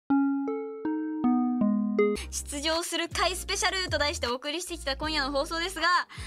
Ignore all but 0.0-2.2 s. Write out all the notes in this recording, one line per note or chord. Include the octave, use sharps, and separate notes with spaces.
C#4
A4
D#4
B3
G#3
G#4